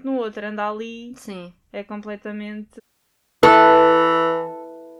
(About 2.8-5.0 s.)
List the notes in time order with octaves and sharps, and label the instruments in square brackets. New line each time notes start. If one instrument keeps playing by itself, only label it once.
[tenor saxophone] E3 [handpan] E4 B4 [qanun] A4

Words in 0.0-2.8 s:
no outro. Anda ali, Sim, é completamente.